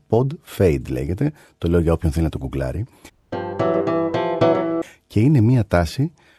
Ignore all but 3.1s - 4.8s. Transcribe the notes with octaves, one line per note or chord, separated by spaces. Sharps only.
G2 F3
E3 F#3
G2
E3
E3 F3
E3 F#3
E3